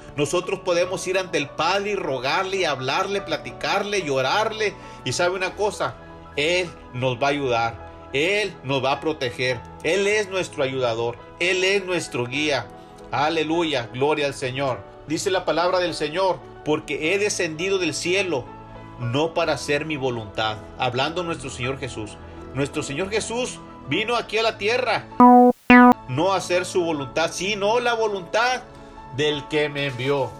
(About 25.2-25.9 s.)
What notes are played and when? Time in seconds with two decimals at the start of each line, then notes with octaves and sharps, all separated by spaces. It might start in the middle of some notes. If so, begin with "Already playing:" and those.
Already playing: B3
25.70 B3